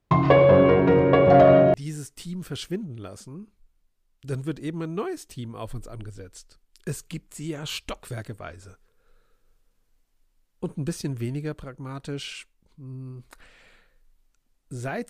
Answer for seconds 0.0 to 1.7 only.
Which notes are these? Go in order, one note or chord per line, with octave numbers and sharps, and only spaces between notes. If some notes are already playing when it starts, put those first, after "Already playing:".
F#1 C6
C#5
F#2 C#3 F#3 C#4 C5
A#4
F#1 A#4
C#5
F#2 C#3 F#3 C#4 F5
D#5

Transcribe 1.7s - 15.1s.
dieses Team verschwinden lassen, dann wird eben ein neues Team auf uns angesetzt. Es gibt sie ja stockwerkeweise. Und ein bisschen weniger pragmatisch, hm, seit